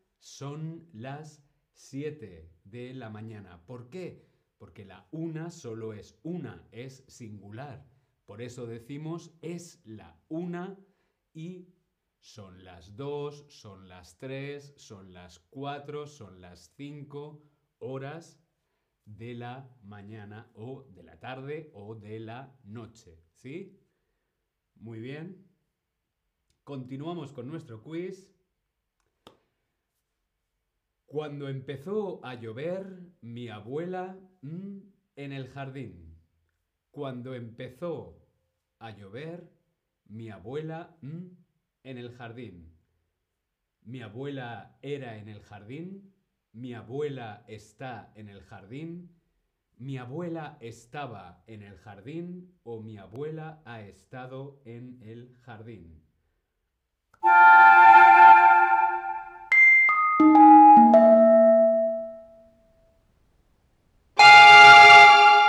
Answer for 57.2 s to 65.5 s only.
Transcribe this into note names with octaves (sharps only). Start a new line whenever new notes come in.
F4 G5 A5
C7
D#6
D#4
G#5
A#3
E5
G#4 F5 G#5 D6 F6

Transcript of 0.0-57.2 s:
son las 7 de la mañana. ¿Por qué? Porque la 1 solo es una, es singular. Por eso decimos es la 1 y son las 2, son las 3, son las 4, son las 5 horas de la mañana o de la tarde o de la noche. ¿Sí? Muy bien. Continuamos con nuestro quiz. Cuando empezó a llover, mi abuela mm, en el jardín. Cuando empezó a llover, mi abuela mm, en el jardín. Mi abuela era en el jardín mi abuela está en el jardín, mi abuela estaba en el jardín o mi abuela ha estado en el jardín.